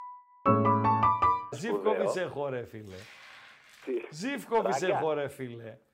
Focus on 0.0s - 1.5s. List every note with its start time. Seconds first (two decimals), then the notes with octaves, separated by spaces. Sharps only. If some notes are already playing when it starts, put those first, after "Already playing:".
Already playing: B5
0.46 A2 G#3 C#4 C#6 E6
0.65 B5 D6
0.84 A5 C#6
1.03 B5 D6
1.22 B5 D6